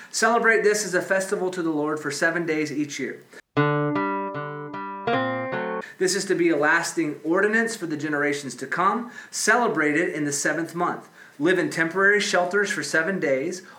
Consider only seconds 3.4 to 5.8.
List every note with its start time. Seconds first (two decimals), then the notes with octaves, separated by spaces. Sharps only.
3.57 D3
3.95 G3
4.34 D3
4.74 G3
5.07 A#3
5.13 A#2 C4
5.52 F#3 A3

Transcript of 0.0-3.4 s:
Celebrate this as a festival to the Lord for seven days each year.